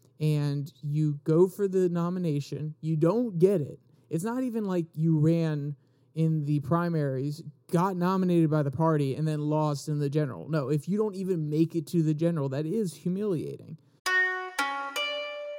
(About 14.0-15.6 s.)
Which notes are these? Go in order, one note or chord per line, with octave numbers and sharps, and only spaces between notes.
F#4
C#4
D5